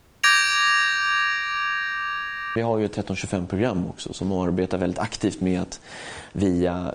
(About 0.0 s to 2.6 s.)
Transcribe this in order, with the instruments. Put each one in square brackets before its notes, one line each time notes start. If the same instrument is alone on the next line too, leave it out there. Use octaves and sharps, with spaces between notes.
[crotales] D6 G6 G#6 A#6 D7 F7